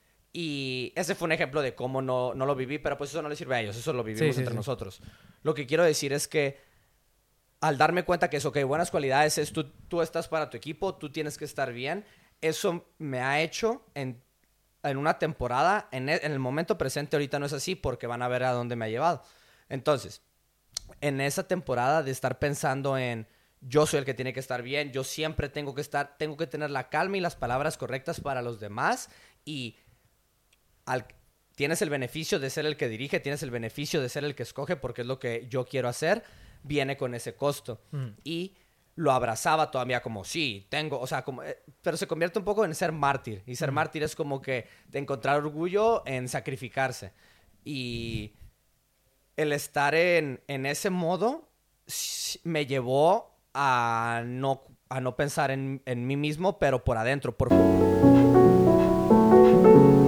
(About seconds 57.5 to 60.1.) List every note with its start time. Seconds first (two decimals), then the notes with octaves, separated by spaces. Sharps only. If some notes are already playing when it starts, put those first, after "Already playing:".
Already playing: F#2 C#4 E4 F#4
57.59 A4
57.81 A4
58.02 B2 C#4
58.24 A4
58.34 F#4
58.46 F#3
58.67 E4
58.88 E4
59.10 A3
59.31 B3 F#4
59.53 F#3
59.64 A4
59.75 C#3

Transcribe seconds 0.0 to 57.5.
y ese fue un ejemplo de cómo no, no lo viví, pero pues eso no le sirve a ellos, eso lo vivimos entre nosotros. Lo que quiero decir es que al darme cuenta que eso, que buenas cualidades es tú, tú estás para tu equipo, tú tienes que estar bien, eso me ha hecho en, en una temporada, en el, en el momento presente ahorita no es así porque van a ver a dónde me ha llevado. Entonces, en esa temporada de estar pensando en yo soy el que tiene que estar bien, yo siempre tengo que estar, tengo que tener la calma y las palabras correctas para los demás y al, tienes el beneficio de ser el que dirige, tienes el beneficio de ser el que escoge porque es lo que yo quiero hacer, viene con ese costo. Mm. Y lo abrazaba todavía como, sí, tengo, o sea, como, eh, pero se convierte un poco en ser mártir. Y ser mártir es como que de encontrar orgullo en sacrificarse. Y el estar en, en ese modo me llevó a no, a no pensar en, en mí mismo, pero por adentro, por